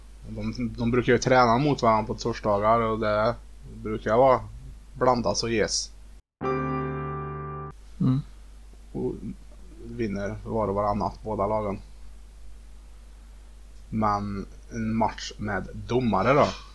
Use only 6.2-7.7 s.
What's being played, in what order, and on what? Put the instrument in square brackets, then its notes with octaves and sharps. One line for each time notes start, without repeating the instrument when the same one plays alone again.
[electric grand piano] D2 C4 G4 D6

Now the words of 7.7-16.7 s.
Mm. Och vinner var och varannat båda lagen. Men en match med domare då?